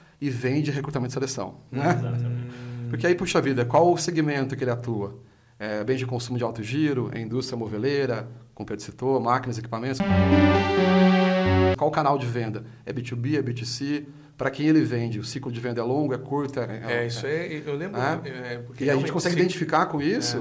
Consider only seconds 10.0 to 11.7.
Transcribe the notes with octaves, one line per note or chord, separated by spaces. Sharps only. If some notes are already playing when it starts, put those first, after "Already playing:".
Already playing: G3
F#2
D4
G4
F#3
F#3
F#3
F#2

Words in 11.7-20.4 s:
Qual o canal de venda? É B2B, é B2C? para quem ele vende, o ciclo de venda é longo, é curto? É, é, é isso é, eu lembro. É, é e a gente consegue identificar com isso é.